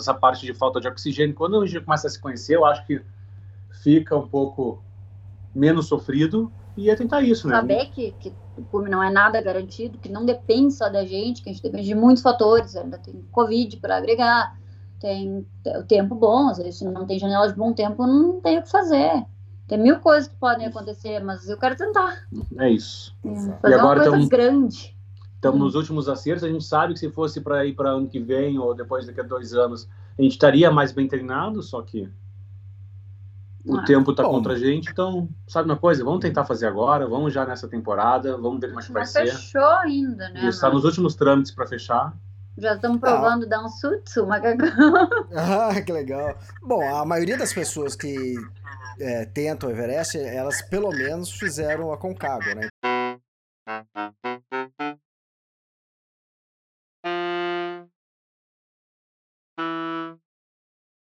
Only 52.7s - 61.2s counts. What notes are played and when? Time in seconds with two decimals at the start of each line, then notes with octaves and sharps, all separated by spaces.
52.84 B2
53.68 A2
53.96 G#2
54.24 B2
54.52 C3
54.80 D3
57.05 F3
59.58 E3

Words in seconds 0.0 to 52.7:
essa parte de falta de oxigênio. Quando a gente começa a se conhecer, eu acho que fica um pouco menos sofrido e é tentar isso, né? Saber que, que o cume não é nada garantido, que não depende só da gente, que a gente depende de muitos fatores, ainda tem Covid para agregar, tem o tempo bom, às vezes se não tem janela de bom tempo, não tem o que fazer. Tem mil coisas que podem acontecer, mas eu quero tentar. É isso. É, fazer e agora uma coisa tamo, grande. Estamos hum. nos últimos acertos, a gente sabe que se fosse para ir para ano que vem ou depois daqui a dois anos, a gente estaria mais bem treinado, só que o ah, tempo está contra a gente, então, sabe uma coisa? Vamos tentar fazer agora, vamos já nessa temporada, vamos ver como é que vai ser. fechou ainda, né? Está nos últimos trâmites para fechar. Já estamos provando ah. dar um sutsu, macacão. Ah, que legal. Bom, a maioria das pessoas que é, tentam o Everest, elas pelo menos fizeram a Concagua, né?